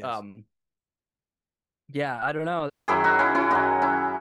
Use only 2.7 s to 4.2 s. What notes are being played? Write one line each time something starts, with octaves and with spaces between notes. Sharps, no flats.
F#2 D#3 F#3 E4 G#4
D#4 F#4
C#4 E4
C#4 E4
F#2 D#3 F#3 D#4 F#4
C#4 E4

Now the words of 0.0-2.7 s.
Um, yeah, I don't know.